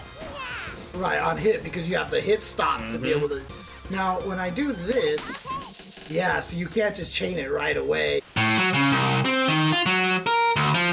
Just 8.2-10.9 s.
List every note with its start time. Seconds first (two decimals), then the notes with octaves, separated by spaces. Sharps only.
8.37 A2
8.58 F#3
8.74 C#3
8.92 C2
9.25 C4
9.48 D#3
9.72 F4
9.86 F#3
10.27 A#4
10.56 D2
10.74 F3